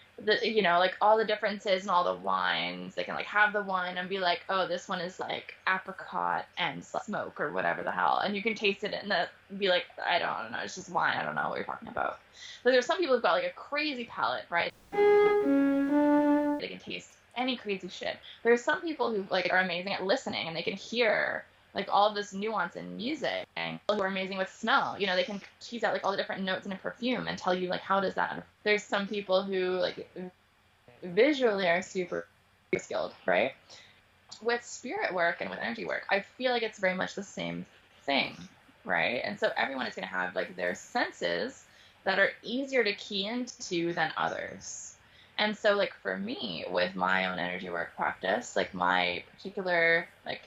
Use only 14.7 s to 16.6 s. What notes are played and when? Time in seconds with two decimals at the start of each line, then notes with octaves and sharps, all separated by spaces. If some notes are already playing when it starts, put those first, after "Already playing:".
14.95 G#4
15.43 C#4
15.92 D4